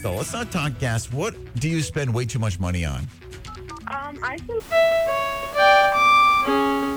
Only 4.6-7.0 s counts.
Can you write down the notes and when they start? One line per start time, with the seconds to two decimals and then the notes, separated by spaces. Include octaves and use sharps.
4.72 E5
5.08 C#5
5.54 D5 G5
5.94 D6
6.43 C#4 G#4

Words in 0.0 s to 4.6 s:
though, let's not talk gas. What do you spend way too much money on? Um, I spend